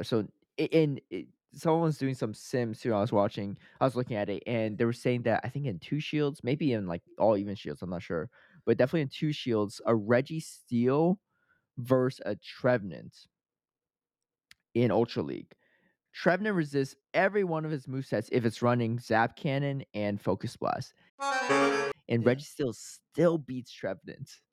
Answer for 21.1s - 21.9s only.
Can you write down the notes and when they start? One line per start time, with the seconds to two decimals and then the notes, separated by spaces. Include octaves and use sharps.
21.21 C#4
21.31 C4
21.41 B3
21.50 C#3 A3
21.59 A#3
21.70 A3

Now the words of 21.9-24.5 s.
and Yeah. Registeel still beats Trevenant.